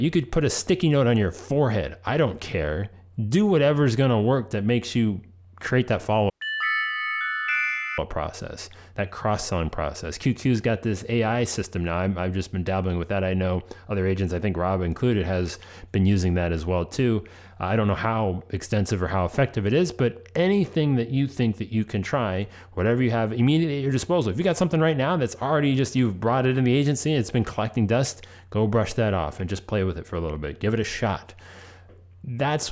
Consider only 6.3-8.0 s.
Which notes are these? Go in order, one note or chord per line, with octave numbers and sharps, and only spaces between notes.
A6 F#7
D#6 E6 A6 B6 C#7
F#6
F#6 C7 D7 E7